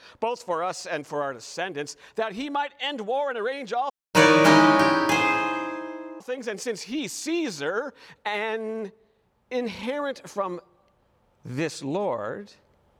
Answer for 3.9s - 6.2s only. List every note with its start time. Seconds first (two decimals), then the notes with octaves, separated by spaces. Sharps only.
4.15 D#3 D#4 E4 B4 C#5 D5
4.44 G#3 C#4 D#4 E4 G4
4.79 G4
5.09 G#4 C5